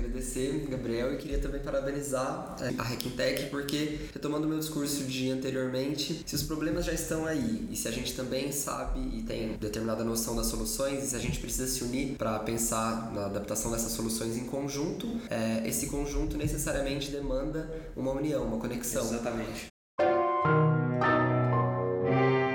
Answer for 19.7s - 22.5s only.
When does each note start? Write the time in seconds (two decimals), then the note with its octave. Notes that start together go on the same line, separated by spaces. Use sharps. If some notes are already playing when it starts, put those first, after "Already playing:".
19.99 F4 F#4 C5 D5 F#5 C6 C#6
20.45 B2 D#3 F6
21.01 F#2 D#4 G5 D#6 E6 A6
21.52 C6
22.05 C3 G4